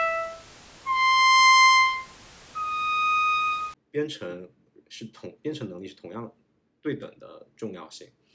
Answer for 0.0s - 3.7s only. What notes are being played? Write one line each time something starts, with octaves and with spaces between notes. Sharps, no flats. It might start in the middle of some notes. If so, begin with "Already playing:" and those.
Already playing: E5
C6
D#6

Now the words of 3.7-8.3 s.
编程是同编程能力是同样对等的重要性。